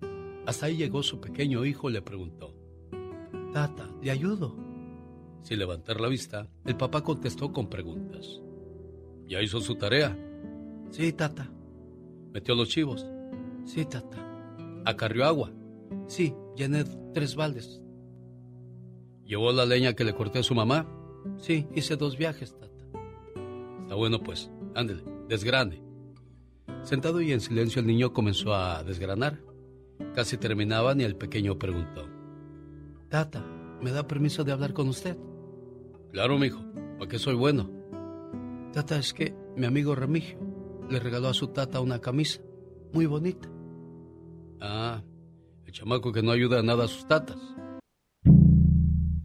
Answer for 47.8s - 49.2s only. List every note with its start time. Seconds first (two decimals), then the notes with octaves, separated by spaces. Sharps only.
48.25 D#1 C#3 E3 G3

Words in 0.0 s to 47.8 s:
Hasta ahí llegó su pequeño hijo y le preguntó, Tata, ¿le ayudo? Sin levantar la vista, el papá contestó con preguntas. ¿Ya hizo su tarea? Sí, tata. ¿Metió los chivos? Sí, tata. ¿Acarrió agua? Sí, llené tres baldes. ¿Llevó la leña que le corté a su mamá? Sí, hice dos viajes, tata. Está bueno, pues. Ándele, desgrane. Sentado y en silencio, el niño comenzó a desgranar. Casi terminaban y el pequeño preguntó: Tata, ¿me da permiso de hablar con usted? Claro, mijo, porque soy bueno. Tata, es que mi amigo Remigio le regaló a su tata una camisa muy bonita. Ah, el chamaco que no ayuda a nada a sus tatas.